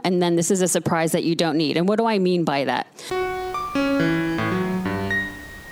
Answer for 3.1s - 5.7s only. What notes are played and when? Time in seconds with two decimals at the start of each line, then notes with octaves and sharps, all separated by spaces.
3.11 F#4
3.54 D6
3.75 C#4
4.00 E3
4.38 A2
4.52 F#3
4.85 G2
5.11 A#6